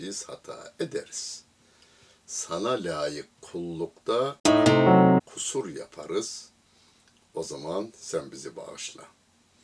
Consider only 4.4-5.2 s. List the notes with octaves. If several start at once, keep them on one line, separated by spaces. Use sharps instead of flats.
A2 A3 D#4
C3 A3 C4
F#3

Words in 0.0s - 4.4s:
biz hata ederiz. Sana layık kullukta